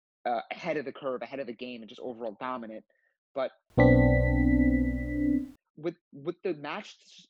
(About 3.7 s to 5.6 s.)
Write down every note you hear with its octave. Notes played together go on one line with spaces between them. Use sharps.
B1 B3 C4 D4 B6